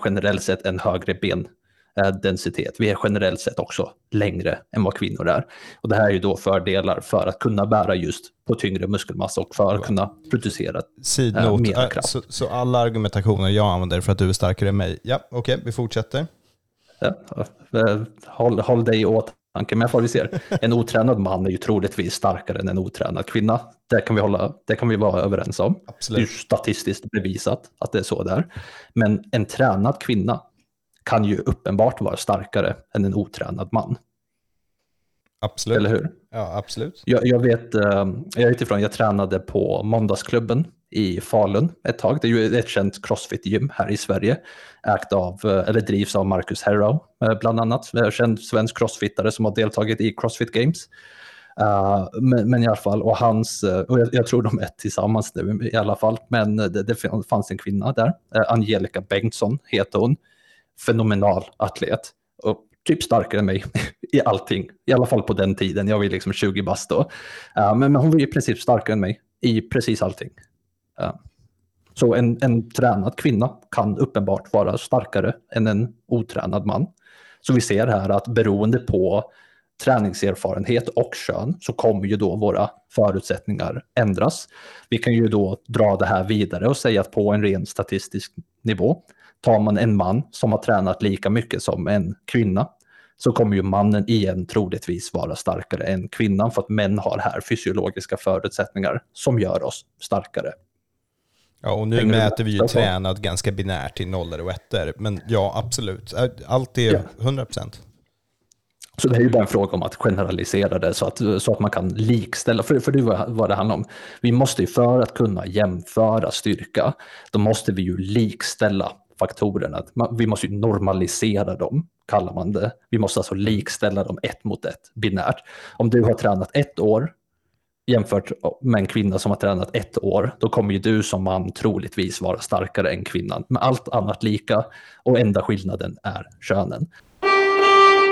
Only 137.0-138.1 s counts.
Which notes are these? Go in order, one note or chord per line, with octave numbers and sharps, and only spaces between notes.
G4
G4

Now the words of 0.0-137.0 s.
generellt sett en högre bendensitet. Vi är generellt sett också längre än vad kvinnor är. Och det här är ju då fördelar för att kunna bära just på tyngre muskelmassa och för att kunna producera äh, mer kraft. Så, så, alla argumentationer jag använder för att du är starkare än mig, ja okej, okay, vi fortsätter. Ja, eh, håll, håll dig åt tanke. Men jag vi ser, en otränad man är ju troligtvis starkare än en otränad kvinna. Det kan vi, hålla, det kan vi vara överens om. Absolut. Det är statistiskt bevisat att det är så där. Men en tränad kvinna kan ju uppenbart vara starkare än en otränad man. Absolut. Eller hur? Ja, absolut. Jag, jag vet, eh, jag utifrån, jag tränade på Måndagsklubben i Falun ett tag. Det är ju ett känt crossfit-gym här i Sverige. Ägt av, eh, eller drivs av Marcus Harrow eh, bland annat. Känd svensk crossfittare som har deltagit i Crossfit Games. Uh, men, men, i alla fall, och hans, och jag, jag, tror de är tillsammans nu i alla fall, men det, det fanns en kvinna där, Angelica Bengtsson heter hon, fenomenal atlet och typ starkare än mig i allting, i alla fall på den tiden, jag var liksom 20 bast då. Uh, men, men hon var i princip starkare än mig i precis allting. Så en, en tränad kvinna kan uppenbart vara starkare än en otränad man. Så vi ser här att beroende på träningserfarenhet och kön så kommer ju då våra förutsättningar ändras. Vi kan ju då dra det här vidare och säga att på en ren statistisk nivå tar man en man som har tränat lika mycket som en kvinna så kommer ju mannen igen troligtvis vara starkare än kvinnan för att män har här fysiologiska förutsättningar som gör oss starkare. Ja, och nu Hänger mäter vi ju tränad ganska binärt i nollor och ettor. Men ja, absolut. Allt är ja. 100 procent. Så det är ju bara en fråga om att generalisera det så att, så att man kan likställa, för, för det är vad det handlar om. Vi måste ju för att kunna jämföra styrka, då måste vi ju likställa faktorerna. Vi måste ju normalisera dem, kallar man det. Vi måste alltså likställa dem ett mot ett, binärt. Om du har tränat ett år jämfört med en kvinna som har tränat ett år, då kommer ju du som man troligtvis vara starkare än kvinnan. Med allt annat lika och enda skillnaden är könen.